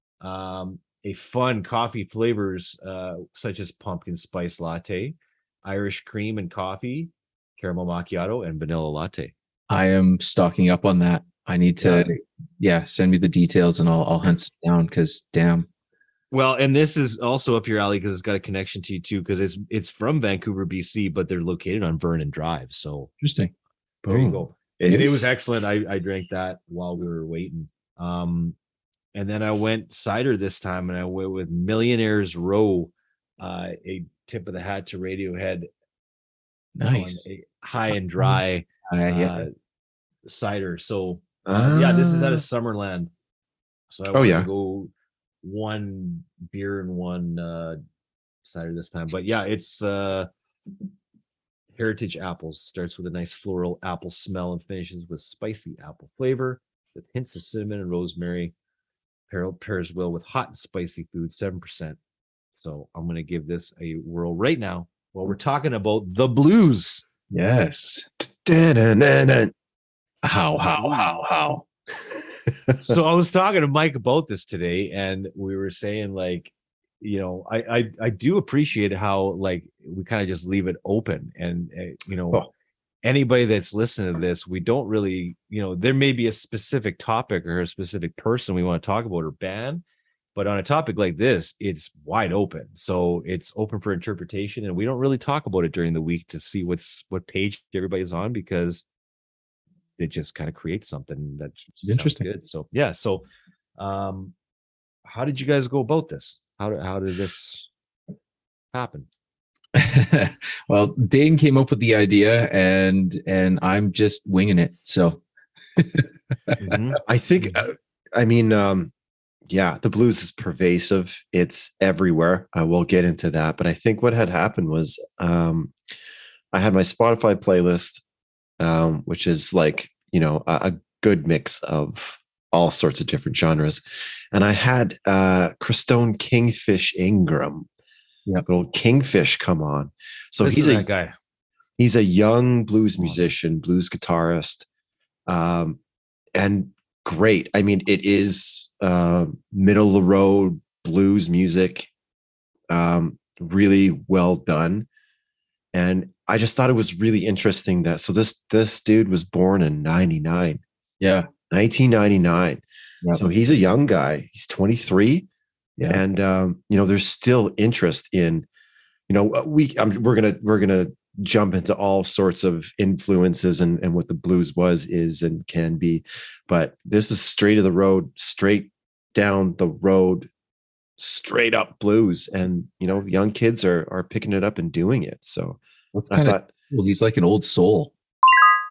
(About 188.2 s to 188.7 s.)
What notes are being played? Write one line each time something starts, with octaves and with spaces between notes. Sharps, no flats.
C6 D#6 G#6 B6 F7